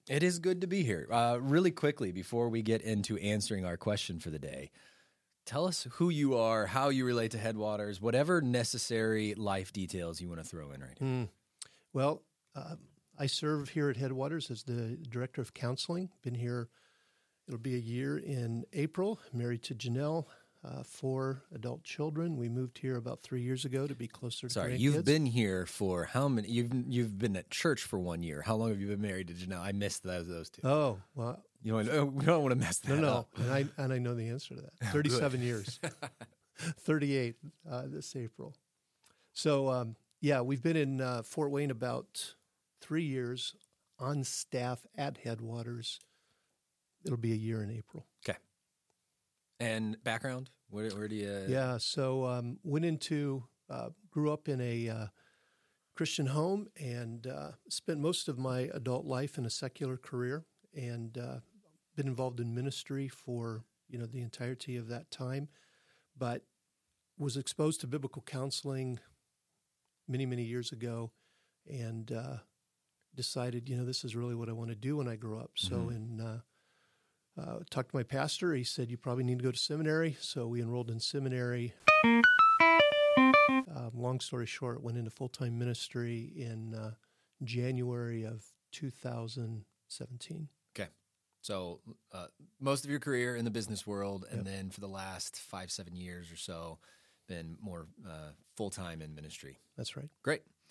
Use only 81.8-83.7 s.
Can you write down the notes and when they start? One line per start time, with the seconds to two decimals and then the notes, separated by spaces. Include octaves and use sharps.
81.88 D#5
82.04 A#3
82.24 F#6
82.39 E6
82.60 E4
82.80 D5
82.92 D5
83.17 C4
83.34 D5
83.49 C4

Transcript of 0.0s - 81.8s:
It is good to be here. Uh, really quickly, before we get into answering our question for the day, tell us who you are, how you relate to Headwaters, whatever necessary life details you want to throw in right here. Well, uh, I serve here at Headwaters as the director of counseling. Been here, it'll be a year in April. Married to Janelle, uh, four adult children. We moved here about three years ago to be closer to Sorry, grandkids. you've been here for how many? You've you've been at church for one year. How long have you been married to Janelle? I missed those those two. Oh well, You know, we don't want to mess that no, no, up. and I and I know the answer to that. Thirty-seven years, thirty-eight uh, this April. So um, yeah, we've been in uh, Fort Wayne about three years on staff at Headwaters. It'll be a year in April. Okay. And background? Where, where do you? Yeah, so um, went into, uh, grew up in a uh, Christian home and uh, spent most of my adult life in a secular career and uh, been involved in ministry for you know the entirety of that time, but was exposed to biblical counseling many many years ago, and uh, decided you know this is really what I want to do when I grow up. So in uh, talked to my pastor. He said, You probably need to go to seminary. So we enrolled in seminary.